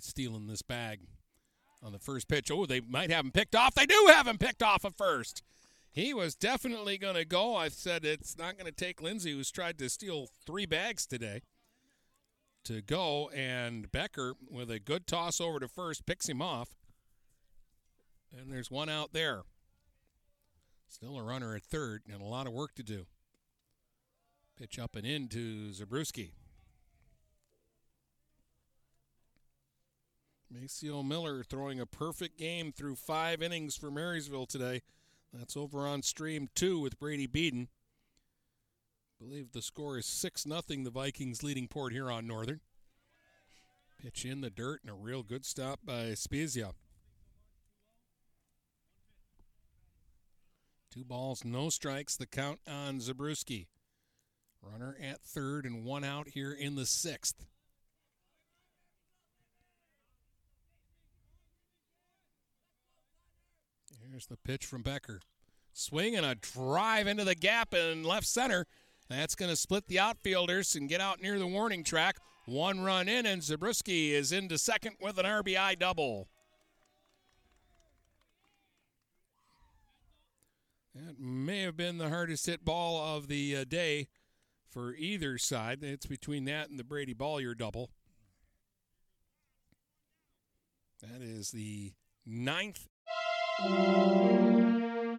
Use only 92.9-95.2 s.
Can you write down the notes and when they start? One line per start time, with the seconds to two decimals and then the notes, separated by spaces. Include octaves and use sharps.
93.05 E5 F5 C6
93.61 F#3 G3 F4
94.17 A#3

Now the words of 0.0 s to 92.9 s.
stealing this bag on the first pitch. Oh, they might have him picked off. They do have him picked off at first. He was definitely going to go. I said it's not going to take Lindsay, who's tried to steal three bags today to go, and Becker, with a good toss over to first, picks him off. And there's one out there. Still a runner at third, and a lot of work to do. Pitch up and in to Zabruski. Maceo Miller throwing a perfect game through five innings for Marysville today. That's over on stream two with Brady Beaton believe the score is 6 nothing. the Vikings leading Port Huron Northern. Pitch in the dirt and a real good stop by Spezia. Two balls, no strikes. The count on Zabruski. Runner at third and one out here in the sixth. Here's the pitch from Becker. Swing and a drive into the gap in left center. That's going to split the outfielders and get out near the warning track. One run in, and Zabriskie is into second with an RBI double. That may have been the hardest hit ball of the uh, day for either side. It's between that and the Brady Bollier double. That is the ninth